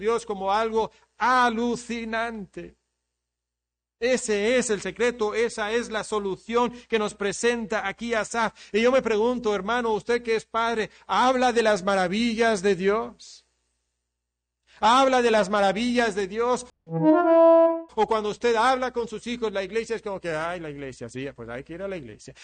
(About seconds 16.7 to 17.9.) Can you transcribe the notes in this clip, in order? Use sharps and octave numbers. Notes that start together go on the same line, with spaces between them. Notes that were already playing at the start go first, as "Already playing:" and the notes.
E3
D#4
F4
E4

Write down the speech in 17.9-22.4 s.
O cuando usted habla con sus hijos, la iglesia es como que, ay, la iglesia, sí, pues hay que ir a la iglesia.